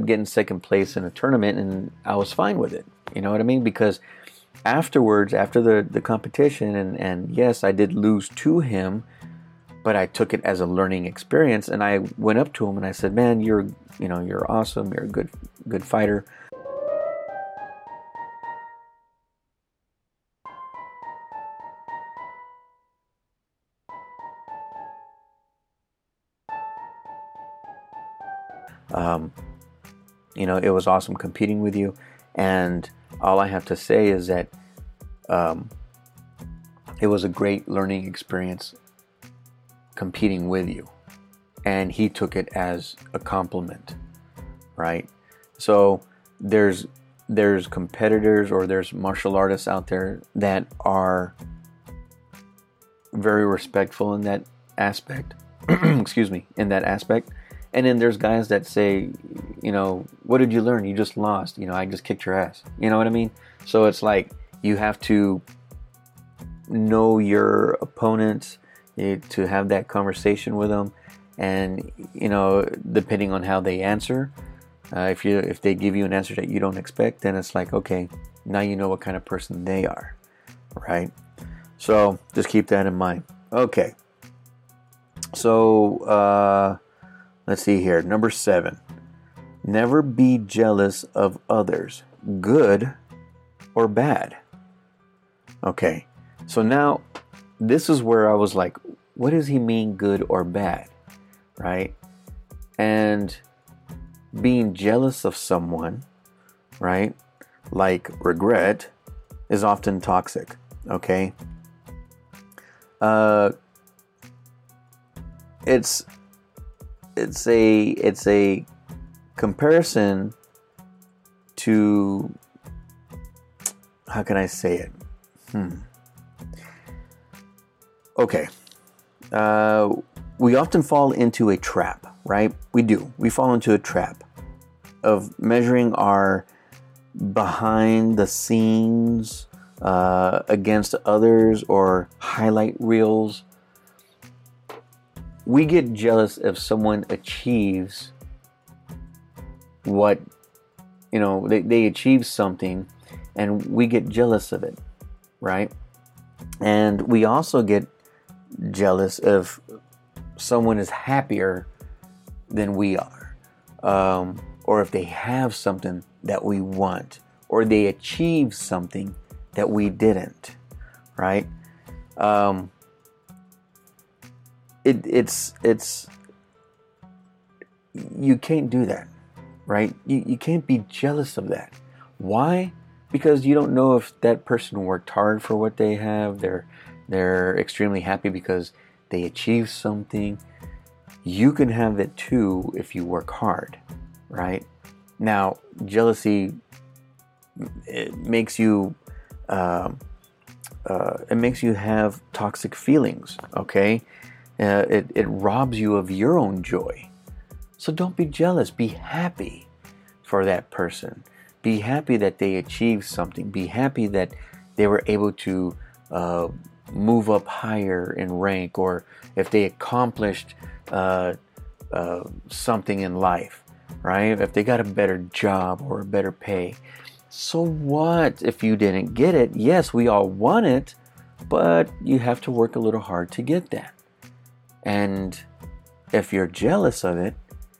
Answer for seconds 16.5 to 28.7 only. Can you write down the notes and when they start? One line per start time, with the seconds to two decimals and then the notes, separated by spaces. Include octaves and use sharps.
16.52 C5
16.65 C#5
16.77 D5
16.88 D#5
17.01 E5
17.28 G5
17.57 G#5
17.87 A#5
18.15 A#5
18.43 A#5
20.46 C6
20.74 B5
21.02 A#5
21.32 A5
21.60 A#5
21.88 A#5
22.17 B5
23.89 B5
24.19 A#5
24.48 A5
24.72 A5
24.76 G#5
26.49 A5
26.77 A#5
27.05 A5
27.35 A5
27.64 G#5
27.93 A5
28.21 G5
28.50 F#5